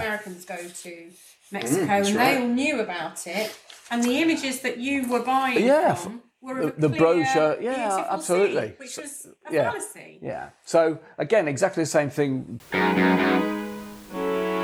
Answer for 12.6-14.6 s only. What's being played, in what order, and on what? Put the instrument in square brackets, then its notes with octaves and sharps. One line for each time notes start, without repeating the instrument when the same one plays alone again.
[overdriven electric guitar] F#2 [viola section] G#3 D#4 G#4 B4
[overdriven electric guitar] F#2
F#2
[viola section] F#3 C#4 E4 A4